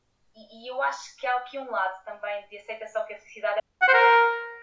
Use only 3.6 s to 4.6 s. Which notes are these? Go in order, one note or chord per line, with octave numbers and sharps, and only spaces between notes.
F#5
C5
A#4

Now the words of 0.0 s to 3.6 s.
E, e eu acho que há aqui um lado também de aceitação que a felicidade